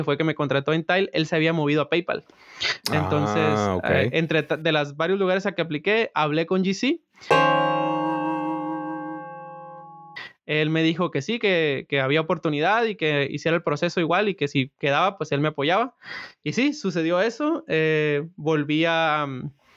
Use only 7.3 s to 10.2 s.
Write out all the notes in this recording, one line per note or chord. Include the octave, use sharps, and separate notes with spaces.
D#3 F3 C#4 D#4 C5 G#5 C#6 F7